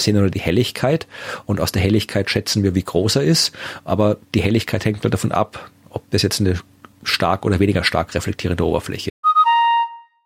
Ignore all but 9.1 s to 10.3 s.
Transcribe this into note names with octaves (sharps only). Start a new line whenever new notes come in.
D#6
D#6
A#5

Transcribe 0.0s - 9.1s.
sehen nur die Helligkeit. Und aus der Helligkeit schätzen wir, wie groß er ist. Aber die Helligkeit hängt halt davon ab, ob das jetzt eine stark oder weniger stark reflektierende Oberfläche